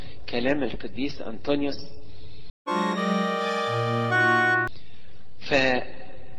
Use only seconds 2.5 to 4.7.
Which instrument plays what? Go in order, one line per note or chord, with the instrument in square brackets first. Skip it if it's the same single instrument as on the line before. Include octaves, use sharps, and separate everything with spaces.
[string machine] F#3 G#3 A#6 [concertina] D4 C5 C#6 [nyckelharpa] F4
[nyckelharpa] A#4 G5 [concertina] D5 D#5
[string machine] G#5 D6 A6
A#2
[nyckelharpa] D#4 F4 [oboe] F#4 [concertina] F#5 C#6